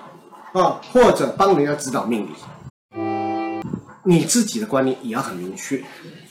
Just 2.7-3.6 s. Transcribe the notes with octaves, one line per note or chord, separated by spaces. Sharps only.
G#2 E4 G4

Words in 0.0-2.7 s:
啊，或者帮人家指导命理，